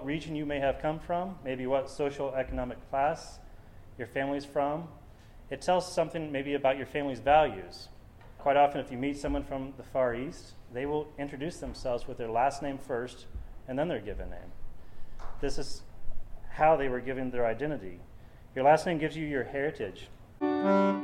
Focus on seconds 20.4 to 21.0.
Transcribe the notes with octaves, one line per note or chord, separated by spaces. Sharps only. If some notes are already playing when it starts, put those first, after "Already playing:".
Already playing: D4 F#4
G3